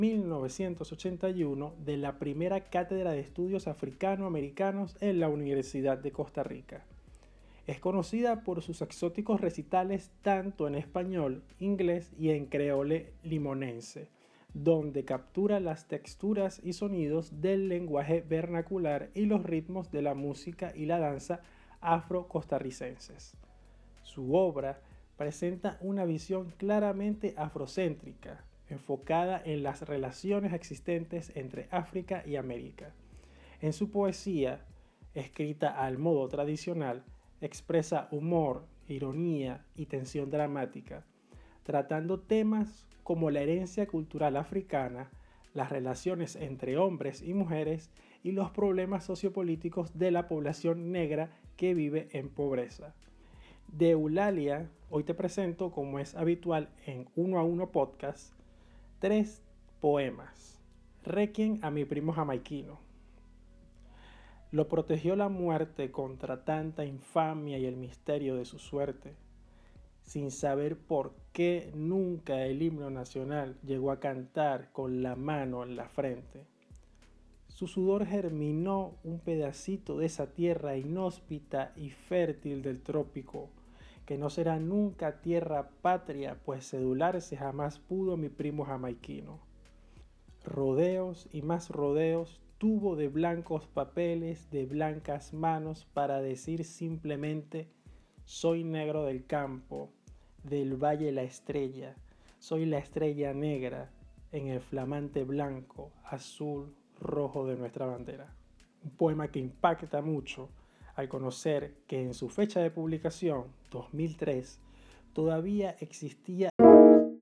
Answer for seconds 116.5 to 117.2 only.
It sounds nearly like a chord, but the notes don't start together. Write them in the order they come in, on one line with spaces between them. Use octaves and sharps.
A#3 E4 G#4 D#4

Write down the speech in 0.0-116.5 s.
1981 de la primera cátedra de estudios africano-americanos en la Universidad de Costa Rica. Es conocida por sus exóticos recitales tanto en español, inglés y en creole limonense, donde captura las texturas y sonidos del lenguaje vernacular y los ritmos de la música y la danza afro-costarricenses. Su obra presenta una visión claramente afrocéntrica, enfocada en las relaciones existentes entre África y América. En su poesía, escrita al modo tradicional, expresa humor, ironía y tensión dramática, tratando temas como la herencia cultural africana, las relaciones entre hombres y mujeres y los problemas sociopolíticos de la población negra que vive en pobreza. De Eulalia, hoy te presento, como es habitual en uno a uno podcast, tres poemas. Requiem a mi primo jamaiquino. Lo protegió la muerte contra tanta infamia y el misterio de su suerte, sin saber por qué nunca el himno nacional llegó a cantar con la mano en la frente. Su sudor germinó un pedacito de esa tierra inhóspita y fértil del trópico, que no será nunca tierra patria, pues cedularse jamás pudo mi primo jamaiquino. Rodeos y más rodeos tuvo de blancos papeles, de blancas manos, para decir simplemente, soy negro del campo, del valle la estrella, soy la estrella negra en el flamante blanco, azul, rojo de nuestra bandera. Un poema que impacta mucho al conocer que en su fecha de publicación, 2003, todavía existía